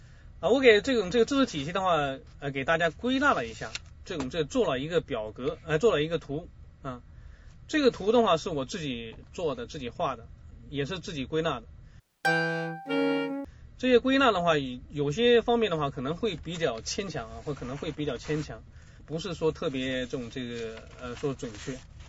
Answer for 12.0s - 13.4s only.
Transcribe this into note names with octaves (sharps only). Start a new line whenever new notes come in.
E3 G5
D#3 C#4 A#4